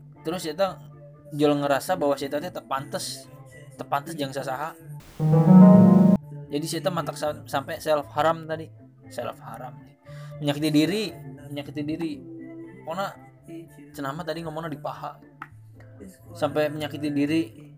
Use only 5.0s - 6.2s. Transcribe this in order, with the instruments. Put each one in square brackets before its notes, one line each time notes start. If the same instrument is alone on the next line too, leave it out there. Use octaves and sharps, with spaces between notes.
[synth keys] D#3
E3
F#3
G#3
A#2